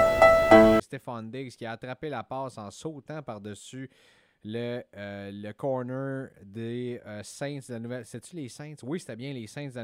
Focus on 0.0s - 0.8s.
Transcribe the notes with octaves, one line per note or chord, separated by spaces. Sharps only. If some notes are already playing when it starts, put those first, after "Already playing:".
Already playing: B2 D4 E5
E5
A2 A3 E4 E5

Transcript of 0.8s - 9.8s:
Stephon Diggs qui a attrapé la passe en sautant par-dessus le, euh, le corner des euh, Saints de la Nouvelle... C'est-tu les Saints? Oui, c'était bien les Saints de la